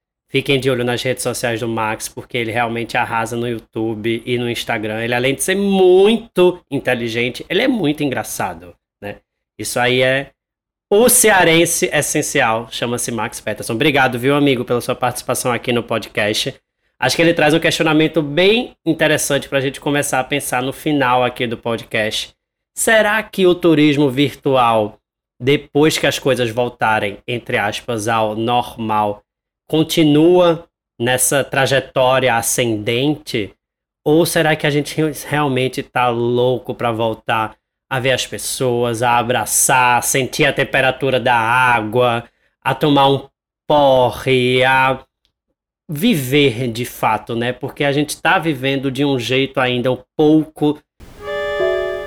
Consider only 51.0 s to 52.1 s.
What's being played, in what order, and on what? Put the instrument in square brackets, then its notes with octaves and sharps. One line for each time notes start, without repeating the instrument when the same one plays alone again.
[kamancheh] G#4 D5
[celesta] F#4 E5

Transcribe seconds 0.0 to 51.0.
Fiquem de olho nas redes sociais do Max, porque ele realmente arrasa no YouTube e no Instagram. Ele, além de ser muito inteligente, ele é muito engraçado, né? Isso aí é o cearense essencial. Chama-se Max Peterson. Obrigado, viu, amigo, pela sua participação aqui no podcast. Acho que ele traz um questionamento bem interessante para a gente começar a pensar no final aqui do podcast. Será que o turismo virtual, depois que as coisas voltarem, entre aspas, ao normal, continua nessa trajetória ascendente? Ou será que a gente realmente está louco para voltar a ver as pessoas, a abraçar, a sentir a temperatura da água, a tomar um porre, a viver de fato, né? Porque a gente está vivendo de um jeito ainda um pouco